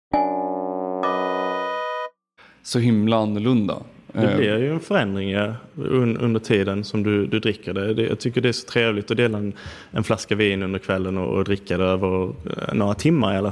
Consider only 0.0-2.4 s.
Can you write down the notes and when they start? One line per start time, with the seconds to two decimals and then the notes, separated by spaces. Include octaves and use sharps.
0.13 F#2 D4 G#5
1.03 B4 D#5 D6